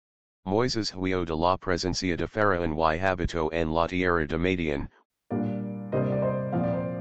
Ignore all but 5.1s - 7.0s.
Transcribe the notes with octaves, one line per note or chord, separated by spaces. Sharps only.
A#2 G3 A#3 D4 D5 F5
C3 G3 A#3 D4 C5 D#5
D5
D5
C5 D#5
A#2 F3 C4 D5 F5
D5
C5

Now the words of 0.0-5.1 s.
Moises huyó de la presencia de Faraón y habitó en la tierra de Madian,